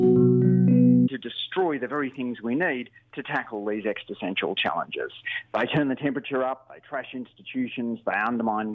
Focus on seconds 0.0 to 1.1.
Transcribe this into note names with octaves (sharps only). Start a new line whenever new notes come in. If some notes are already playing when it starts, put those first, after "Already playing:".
Already playing: C3 F#3 B3 F#4
C3
F#3
B3